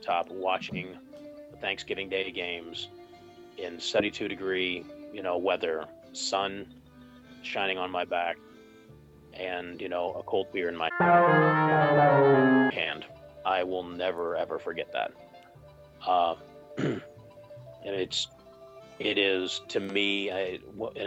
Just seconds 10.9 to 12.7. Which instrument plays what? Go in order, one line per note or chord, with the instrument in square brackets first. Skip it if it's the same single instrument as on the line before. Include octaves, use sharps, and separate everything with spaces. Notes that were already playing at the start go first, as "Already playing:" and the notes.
Already playing: [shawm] F4
[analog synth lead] F3
[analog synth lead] D#3 [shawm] G#4
[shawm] A4
A#4
[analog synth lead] D#3 [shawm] G#4
[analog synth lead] D3 [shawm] A4
[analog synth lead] D3 [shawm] A4
[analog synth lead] C#3 [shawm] A#4
[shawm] A4
[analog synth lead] C3 [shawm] G#4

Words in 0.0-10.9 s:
top watching the Thanksgiving Day games in 72 degree, you know, weather, sun shining on my back, and you know, a cold beer in my